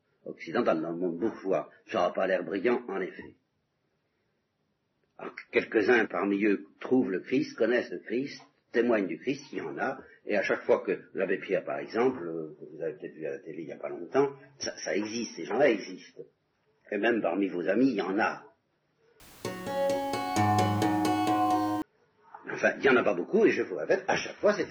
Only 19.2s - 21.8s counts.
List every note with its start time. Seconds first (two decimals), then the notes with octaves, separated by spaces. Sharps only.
19.45 F#3
19.66 C#4
19.90 C#4
20.13 F#4
20.36 G#2
20.58 F#3
20.82 G#2
21.05 F#4
21.27 G#2
21.50 D#4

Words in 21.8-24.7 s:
Enfin, il n'y en a pas beaucoup, et je vous répète, à chaque fois, c'est